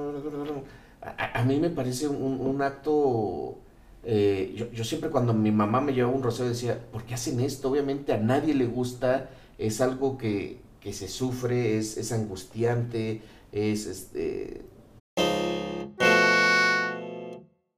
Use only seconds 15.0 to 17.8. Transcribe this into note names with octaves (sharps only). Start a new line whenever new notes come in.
C#2 F3 D#4
B2 F3 A3 F#4